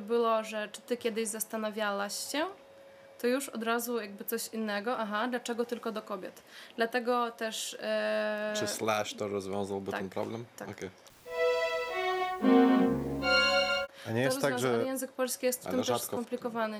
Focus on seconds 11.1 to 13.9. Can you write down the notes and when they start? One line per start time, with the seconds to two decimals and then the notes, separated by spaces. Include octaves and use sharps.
11.29 B4 E5
11.92 F#4
12.41 G#3 A#3 C4 F#4
12.84 C#2
13.22 C5 C#5 F#5 F6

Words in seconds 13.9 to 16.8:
A nie jest to tak, rozwiąza- że Ale język polski jest tym też skomplikowany,